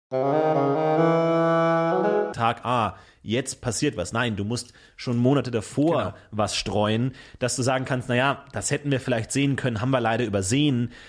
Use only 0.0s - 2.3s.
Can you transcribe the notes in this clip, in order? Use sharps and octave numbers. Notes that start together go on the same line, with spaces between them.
C3
C#3
D#3
C#3
D#3
E3
F#3
G#3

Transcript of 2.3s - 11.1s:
Tag, ah, jetzt passiert was. Nein, du musst schon Monate davor Genau. was streuen, dass du sagen kannst, na ja, das hätten wir vielleicht sehen können, haben wir leider übersehen,